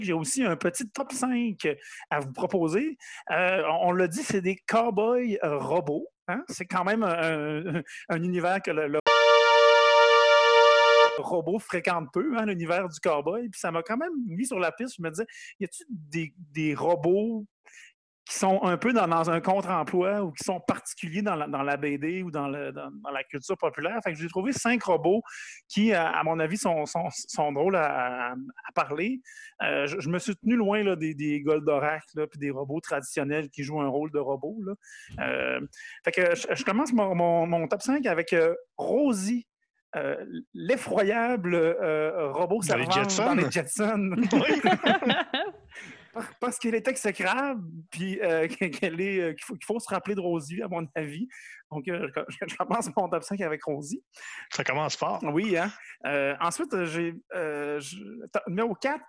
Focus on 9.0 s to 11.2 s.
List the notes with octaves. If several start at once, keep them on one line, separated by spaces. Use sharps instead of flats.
A#4 D5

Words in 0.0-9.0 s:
j'ai aussi un petit top 5 à vous proposer. Euh, on l'a dit, c'est des cowboys robots. Hein? C'est quand même un, un, univers que le,